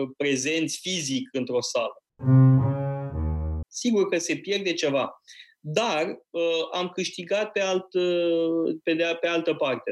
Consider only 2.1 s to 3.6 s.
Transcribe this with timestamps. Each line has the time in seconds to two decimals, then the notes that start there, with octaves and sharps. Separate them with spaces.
2.22 C3
2.58 C#3
3.13 D#2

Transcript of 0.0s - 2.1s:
prezenți fizic într-o sală.